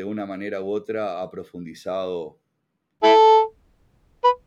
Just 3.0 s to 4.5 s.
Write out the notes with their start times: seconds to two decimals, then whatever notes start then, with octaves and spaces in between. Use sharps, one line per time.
3.03 E4 A4
4.24 B4